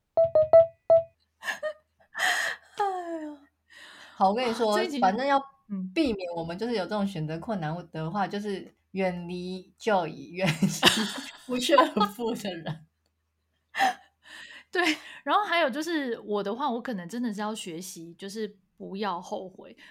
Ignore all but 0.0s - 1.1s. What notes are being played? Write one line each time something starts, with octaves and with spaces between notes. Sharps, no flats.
E5
D#5
E5
E5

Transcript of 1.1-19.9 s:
哎呀，好，我跟你说，反正要避免我们就是有这种选择困难的话，就是。远离就以远离不炫富的人。对，然后还有就是我的话，我可能真的是要学习，就是不要后悔。